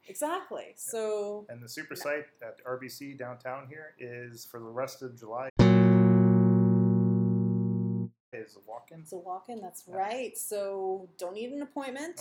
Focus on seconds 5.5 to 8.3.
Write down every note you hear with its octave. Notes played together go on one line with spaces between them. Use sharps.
A#2 F#3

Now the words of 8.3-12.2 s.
is a walk-in. it's a walk-in. That's Yeah. right. So don't need an appointment.